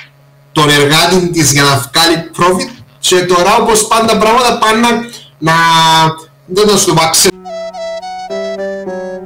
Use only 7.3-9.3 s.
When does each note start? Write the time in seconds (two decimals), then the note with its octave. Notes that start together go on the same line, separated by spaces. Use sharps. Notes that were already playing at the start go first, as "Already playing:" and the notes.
Already playing: F#3
7.45 F#5
7.50 E5
7.73 F#5
7.78 E5
8.01 F#5
8.29 G3 E5
8.58 G3 D5
8.86 F#3 C#5